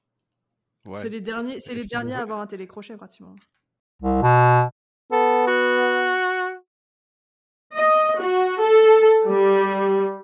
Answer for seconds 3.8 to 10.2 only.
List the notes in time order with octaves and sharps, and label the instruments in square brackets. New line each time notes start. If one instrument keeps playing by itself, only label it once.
[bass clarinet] C2
B2
[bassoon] B3 [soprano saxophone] A4
[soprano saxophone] F#4
[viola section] D#5
F#4
A4
G3